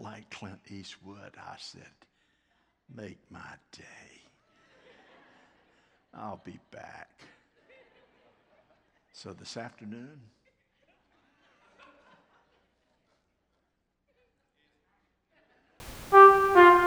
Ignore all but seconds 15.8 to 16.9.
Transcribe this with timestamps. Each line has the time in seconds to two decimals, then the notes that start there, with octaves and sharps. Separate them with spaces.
16.13 G4
16.56 F4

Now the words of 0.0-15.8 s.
like Clint Eastwood. I said, Make my day. I'll be back. So this afternoon,